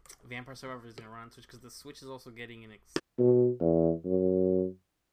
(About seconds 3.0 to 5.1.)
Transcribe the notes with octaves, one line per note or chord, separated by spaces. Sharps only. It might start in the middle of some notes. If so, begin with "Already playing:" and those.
B2
E2
F#2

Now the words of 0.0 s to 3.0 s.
Vampire Survivor is gonna run on Switch because the Switch is also getting an, ex-